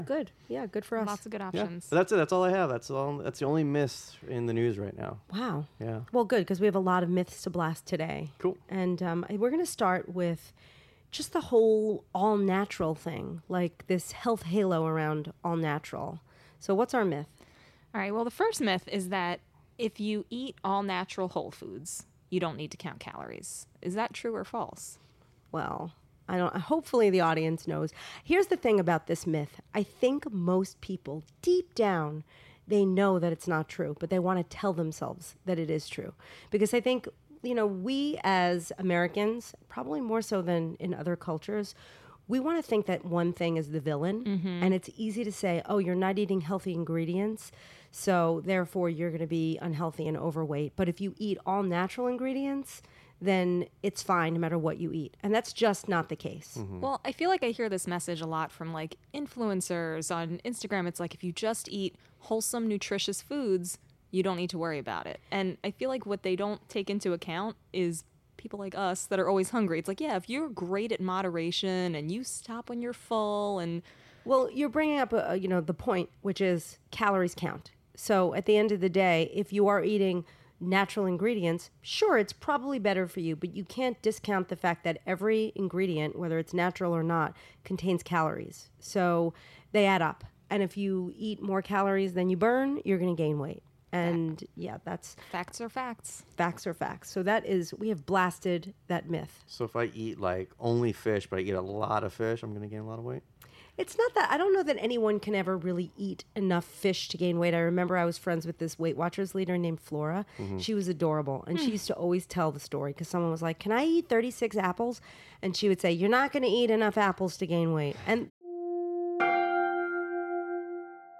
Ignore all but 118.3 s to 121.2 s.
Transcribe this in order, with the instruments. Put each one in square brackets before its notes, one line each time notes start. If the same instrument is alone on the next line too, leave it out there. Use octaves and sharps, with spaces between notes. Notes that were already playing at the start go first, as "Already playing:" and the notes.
[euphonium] F4
[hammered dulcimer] F5 G5